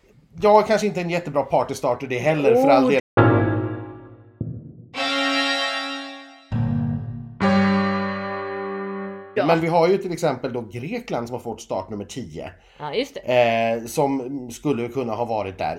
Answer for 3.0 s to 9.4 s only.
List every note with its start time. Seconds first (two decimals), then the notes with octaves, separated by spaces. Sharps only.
3.17 G#1 A#2 C#4 E4 A5 A#5
4.95 C#4 E5 F5 G5 E6 A#6
6.52 G1 A#2 A#3
7.40 G2 G3 G4 C#5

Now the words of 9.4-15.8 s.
Ja. Men vi har ju till exempel då Grekland som har fått start nummer 10. Ja, just det. Eh, som skulle kunna ha varit där.